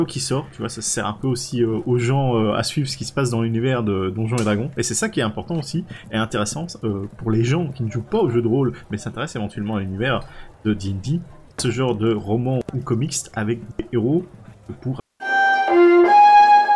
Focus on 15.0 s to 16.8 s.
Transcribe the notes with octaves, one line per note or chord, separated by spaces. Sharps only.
G5
F4
G#5